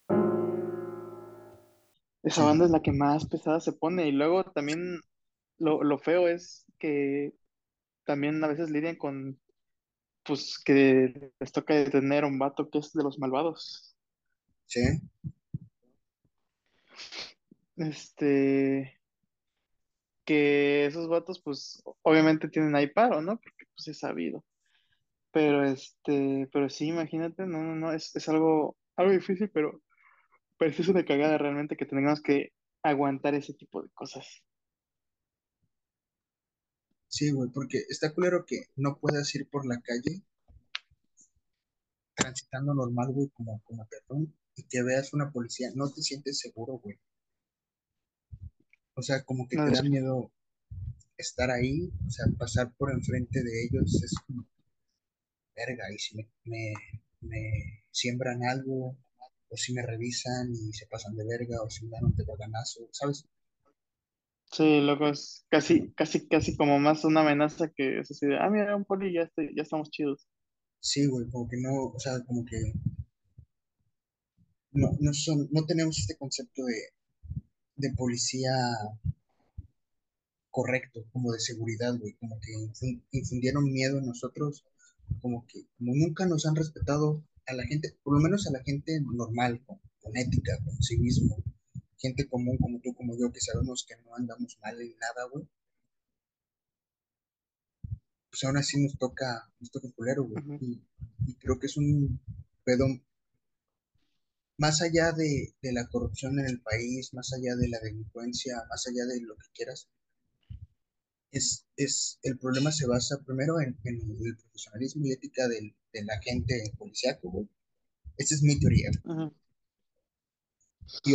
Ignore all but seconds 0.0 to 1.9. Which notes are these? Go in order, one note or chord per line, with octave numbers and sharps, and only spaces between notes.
A1 F3 F#3 G#3